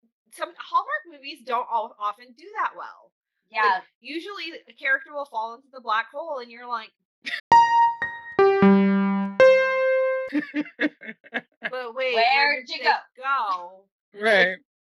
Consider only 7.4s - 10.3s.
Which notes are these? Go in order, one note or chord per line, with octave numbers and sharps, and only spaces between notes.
A#5
A#6
G4
G3
C5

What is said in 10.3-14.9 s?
"But wait, Where'd did you they go?" right.